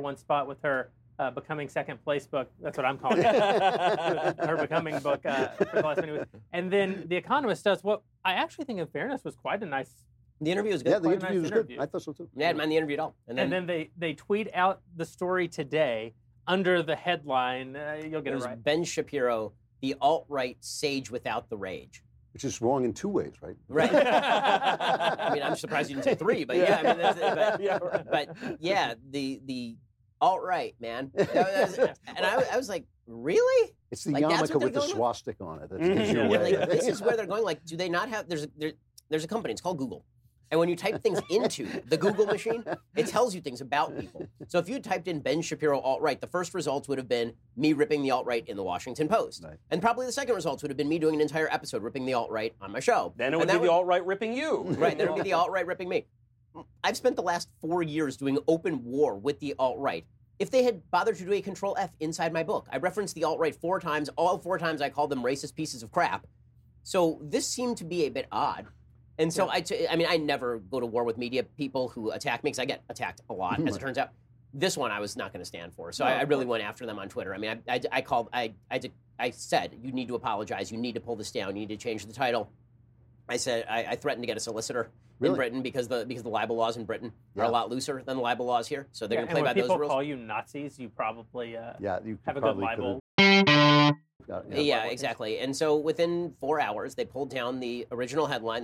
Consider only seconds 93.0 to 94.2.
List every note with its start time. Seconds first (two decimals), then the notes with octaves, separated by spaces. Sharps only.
93.19 G3
93.47 D3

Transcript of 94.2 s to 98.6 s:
got- yeah, Libel case. exactly. And so within four hours, they pulled down the original headline.